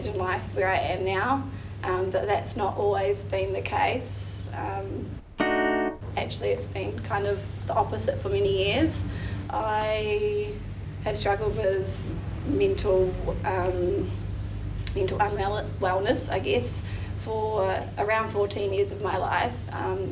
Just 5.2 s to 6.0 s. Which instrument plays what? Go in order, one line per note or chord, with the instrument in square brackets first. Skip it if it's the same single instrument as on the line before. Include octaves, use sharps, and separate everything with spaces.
[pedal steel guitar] A3 D4 D#4 F#4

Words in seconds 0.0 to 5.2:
in life where I am now. Um, but that's not always been the case. Um,